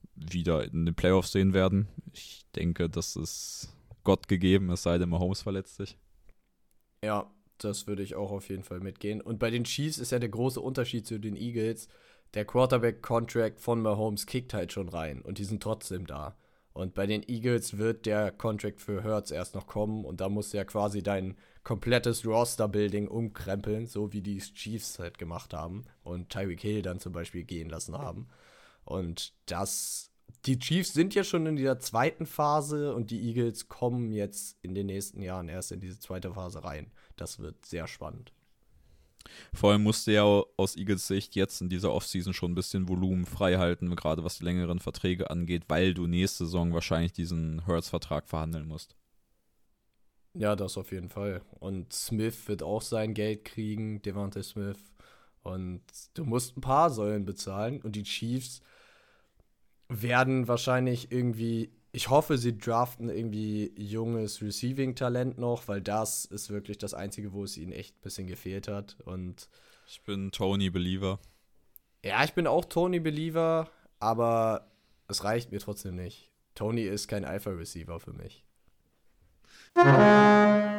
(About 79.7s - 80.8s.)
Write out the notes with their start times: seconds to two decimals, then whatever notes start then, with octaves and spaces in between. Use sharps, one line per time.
79.77 F4
79.84 C#3
79.90 C3
79.97 G#3